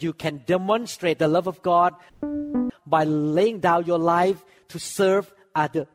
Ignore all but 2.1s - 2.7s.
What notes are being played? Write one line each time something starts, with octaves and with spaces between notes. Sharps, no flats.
D4
B3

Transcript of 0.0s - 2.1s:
you can demonstrate the love of God